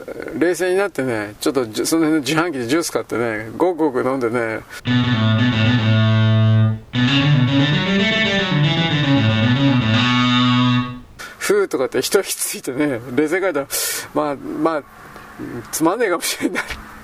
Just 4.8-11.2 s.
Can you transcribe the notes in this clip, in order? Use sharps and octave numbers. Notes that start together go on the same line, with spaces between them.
B2
B2
A2
B2
A2
B2
A2
B2
C#3
D3
B2
C#3
D3
F#3
G3
A3
A3
G3
F#3
D3
E3
E3
D3
C#3
A2
A2
B2
C#3
B2
A2
B2